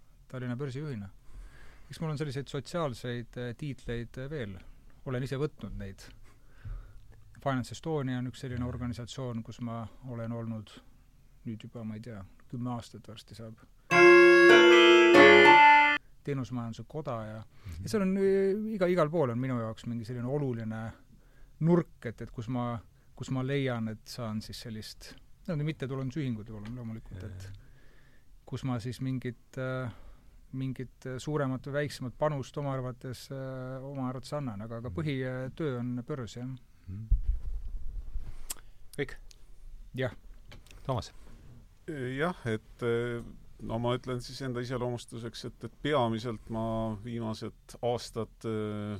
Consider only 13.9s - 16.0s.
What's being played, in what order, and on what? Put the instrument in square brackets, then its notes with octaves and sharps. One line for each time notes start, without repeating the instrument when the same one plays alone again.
[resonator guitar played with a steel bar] F3 [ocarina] F4 [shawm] C#5 [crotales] F6 C7 E7
[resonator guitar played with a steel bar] A3 A#4 B4 [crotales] F6 F#6 F#7
[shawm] E4 [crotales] D6 D#7 G7
[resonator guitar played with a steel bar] G2 G#4 C#5 [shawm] D4 [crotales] A6 B6
[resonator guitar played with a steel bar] A5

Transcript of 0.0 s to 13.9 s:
Tallinna börsijuhina. eks mul on selliseid sotsiaalseid äh, tiitleid veel, olen ise võtnud neid Finance Estonia on üks selline organisatsioon, kus ma olen olnud nüüd juba, ma ei tea, kümme aastat varsti saab,